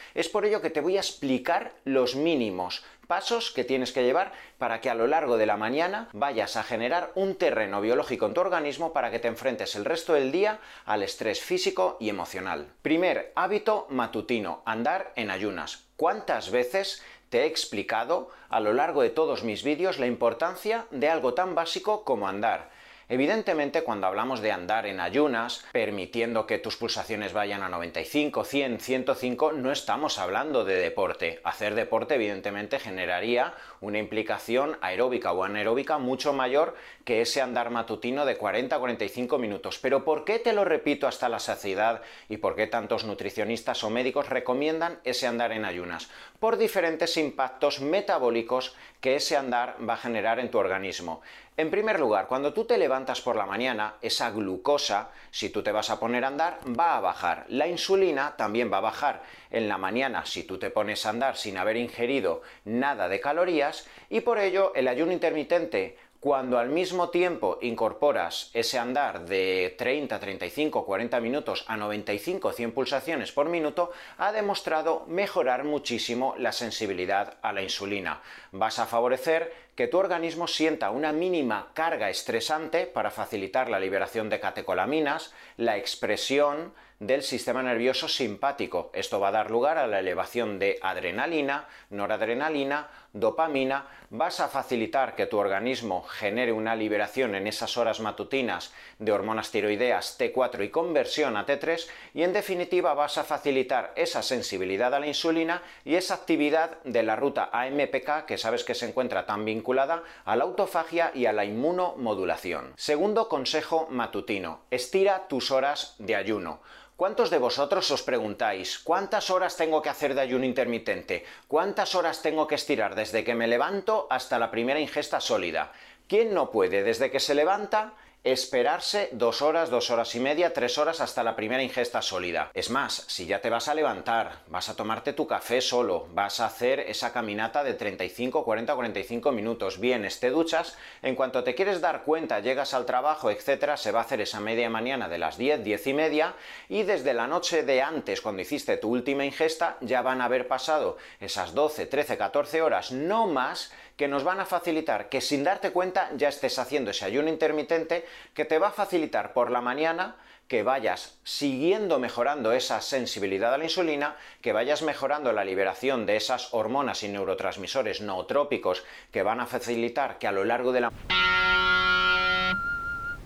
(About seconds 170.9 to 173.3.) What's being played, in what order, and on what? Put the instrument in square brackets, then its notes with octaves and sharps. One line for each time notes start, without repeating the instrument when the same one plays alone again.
[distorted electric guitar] F#3 [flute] F6